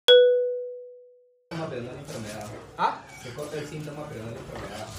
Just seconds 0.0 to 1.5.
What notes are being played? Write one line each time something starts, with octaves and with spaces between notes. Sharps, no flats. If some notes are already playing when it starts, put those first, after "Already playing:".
B4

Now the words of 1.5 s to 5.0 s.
síntoma, pero no la enfermedad. Ah, Se corta el síntoma, pero no la enfermedad.